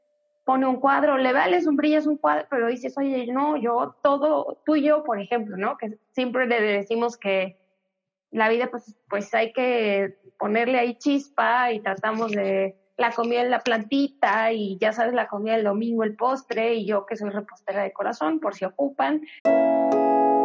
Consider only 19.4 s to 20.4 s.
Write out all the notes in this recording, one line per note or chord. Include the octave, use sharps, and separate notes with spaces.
E3 A#3 C#4 E5
G#4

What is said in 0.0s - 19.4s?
pone un cuadro, le vales un brillo, es un cuadro, pero dices, oye, no, yo todo, tú y yo, por ejemplo, ¿no? Que siempre le decimos que la vida, pues, pues hay que ponerle ahí chispa y tratamos de la comida en la plantita y ya sabes, la comida el domingo, el postre y yo que soy repostera de corazón, por si ocupan,